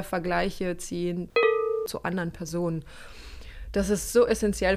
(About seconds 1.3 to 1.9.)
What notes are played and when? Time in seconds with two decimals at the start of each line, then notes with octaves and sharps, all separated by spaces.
1.36 A#4
1.43 A4